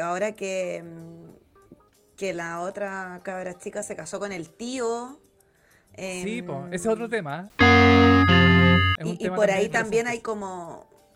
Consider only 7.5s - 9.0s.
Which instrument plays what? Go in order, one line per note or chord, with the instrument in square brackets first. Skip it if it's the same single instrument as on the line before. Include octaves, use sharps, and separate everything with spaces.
[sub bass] F#2 [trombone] A#3 [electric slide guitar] C#4 F#5 [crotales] D#6 G#6 C7
[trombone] C3 [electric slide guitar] F3 [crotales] A6 F7 F#7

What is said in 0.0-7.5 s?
Ahora que, que la otra cabra chica se casó con el tío. Sí, po, ese es otro tema.